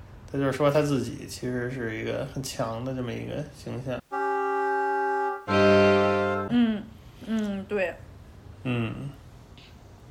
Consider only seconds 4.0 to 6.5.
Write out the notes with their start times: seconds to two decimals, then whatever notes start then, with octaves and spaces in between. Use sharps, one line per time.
4.12 C#4 G4
5.48 G2 G4 A4 C5 D#5 F5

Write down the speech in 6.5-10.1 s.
嗯嗯，对。嗯。